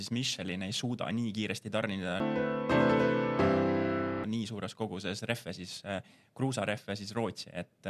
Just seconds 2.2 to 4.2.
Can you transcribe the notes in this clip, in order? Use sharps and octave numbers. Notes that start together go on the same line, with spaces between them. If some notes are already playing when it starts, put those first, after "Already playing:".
Already playing: D3 A3 C4 E4
B4
C3 E3 A3 D4 C5
B4
A4
B4
G2 E3 G3 C4 E4